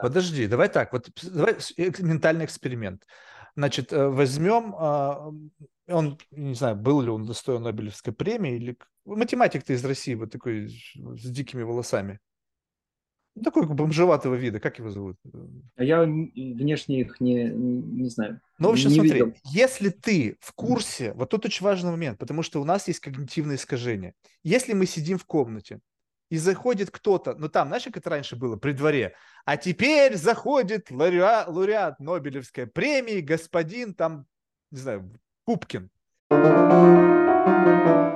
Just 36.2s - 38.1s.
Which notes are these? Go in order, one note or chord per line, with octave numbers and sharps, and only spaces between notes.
D3 D#4 F4
D#3
D4 E4
F3
F3 E4 F#4
D#4 F4
D#4 F4
D#4 F4
E4 F#4
F#3 D#4 F4
F3 D#4 F4
E3 D4 E4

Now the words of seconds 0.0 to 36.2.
Подожди, давай так, вот давай ментальный эксперимент. Значит, э, возьмем, он, не знаю, был ли он достоин Нобелевской премии, или математик ты из России, вот такой с дикими волосами. Ну, такой бомжеватого вида, как его зовут? А я внешне их не, не знаю. Ну, в общем, смотри, видел. если ты в курсе, вот тут очень важный момент, потому что у нас есть когнитивное искажение. Если мы сидим в комнате, и заходит кто-то, ну там, знаешь, как это раньше было, при дворе, а теперь заходит лауреат, лауреат Нобелевской премии, господин там, не знаю, Пупкин.